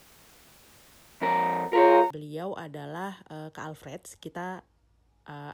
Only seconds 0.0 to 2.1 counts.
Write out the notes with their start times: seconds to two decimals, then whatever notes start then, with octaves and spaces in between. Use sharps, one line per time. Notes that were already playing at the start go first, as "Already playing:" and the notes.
1.21 F2 A#4
1.73 G#3 F4 A#4 B4 C#5 A#5